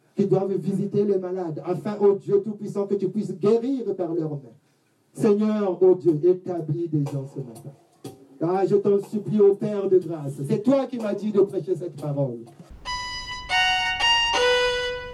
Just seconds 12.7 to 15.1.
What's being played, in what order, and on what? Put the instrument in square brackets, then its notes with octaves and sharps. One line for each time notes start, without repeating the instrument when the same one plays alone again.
[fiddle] B5
F#5 A#5
A#5
B4